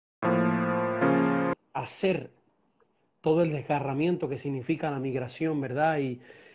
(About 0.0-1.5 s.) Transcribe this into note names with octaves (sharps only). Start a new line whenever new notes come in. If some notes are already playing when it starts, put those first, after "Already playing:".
A2 F3 A#3
C#3 F3 A#3 C#4 F4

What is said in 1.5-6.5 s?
hacer todo el desgarramiento que significa la migración, ¿verdad? Y,